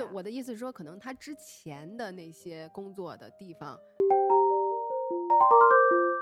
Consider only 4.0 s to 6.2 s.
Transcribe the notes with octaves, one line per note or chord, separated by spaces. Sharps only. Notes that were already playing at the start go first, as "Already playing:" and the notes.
Already playing: G4
C5 G5
G4 A#5
D5
A#4
C5
F4
D5 A#5
G5 C6
A#4 A#5 D6
C6 F6
C5 D6 G6
F4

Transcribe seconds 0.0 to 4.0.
就我的意思是说，可能他之前的那些工作的地方，